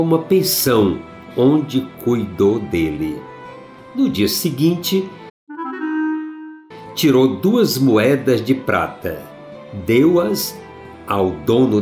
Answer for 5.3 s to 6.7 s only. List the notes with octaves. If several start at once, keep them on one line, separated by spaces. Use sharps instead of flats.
D4
E4
C4
F#4
D#4